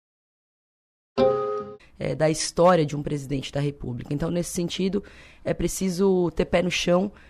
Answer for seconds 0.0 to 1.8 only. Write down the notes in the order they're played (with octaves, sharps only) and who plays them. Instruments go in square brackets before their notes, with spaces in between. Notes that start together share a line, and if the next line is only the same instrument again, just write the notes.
[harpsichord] C3 C4 [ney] G#4